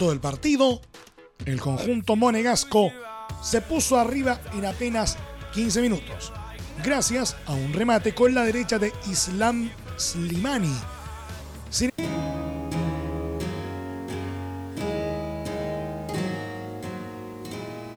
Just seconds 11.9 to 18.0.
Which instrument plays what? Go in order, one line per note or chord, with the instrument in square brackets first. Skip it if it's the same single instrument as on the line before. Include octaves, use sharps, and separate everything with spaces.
[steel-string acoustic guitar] E4
D#2 C#3 E3 G#3 D#4
D#2 C#3 E3 G#3
F#2 C#3 F#3 A#3
F#2 C#3 F#3 A#3
D#2 D#3 G#3 E4
D#2 D#3 G#3
G#4
G#2 F#3 A#3 F#4
G#2 F#3 A#3
F#4
A#2 G#3 E4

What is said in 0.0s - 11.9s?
todo el partido, el conjunto monegasco se puso arriba en apenas 15 minutos, gracias a un remate con la derecha de Islam Slimani. Sin